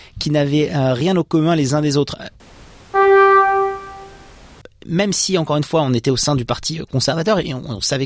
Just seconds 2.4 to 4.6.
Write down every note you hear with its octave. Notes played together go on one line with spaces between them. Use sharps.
G4